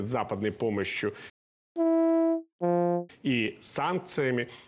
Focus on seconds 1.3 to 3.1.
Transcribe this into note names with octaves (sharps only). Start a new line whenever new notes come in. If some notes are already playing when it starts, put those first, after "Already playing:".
E4
F3